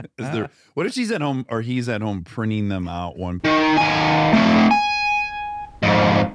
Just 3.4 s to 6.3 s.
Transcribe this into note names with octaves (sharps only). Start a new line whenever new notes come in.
D#3
D#2 G#5
A3 C4
G#5
F2 G#2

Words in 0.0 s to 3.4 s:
Is there what if she's at home or he's at home printing them out one